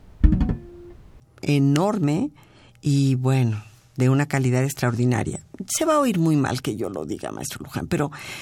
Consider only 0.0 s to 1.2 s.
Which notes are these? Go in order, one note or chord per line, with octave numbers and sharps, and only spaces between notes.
D#4
F#3
B3
F4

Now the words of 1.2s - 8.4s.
enorme y bueno, de una calidad extraordinaria. Se va a oír muy mal que yo lo diga, maestro Luján, pero